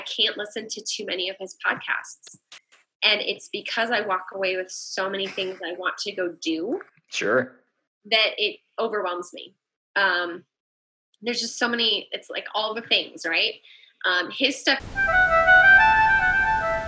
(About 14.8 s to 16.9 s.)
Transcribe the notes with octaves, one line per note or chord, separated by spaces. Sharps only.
G5
E5
F#5
E5
F#5
G5
A5
A5
G5
F#5
G5
A5
E5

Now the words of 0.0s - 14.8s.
can't listen to too many of his podcasts. And it's because I walk away with so many things I want to go do. Sure. That it overwhelms me. Um, there's just so many, it's like all the things, right? Um, his stuff